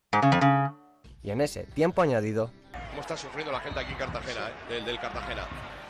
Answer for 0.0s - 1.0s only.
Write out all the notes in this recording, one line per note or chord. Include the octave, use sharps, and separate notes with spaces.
G#2
C#3
F2
C#3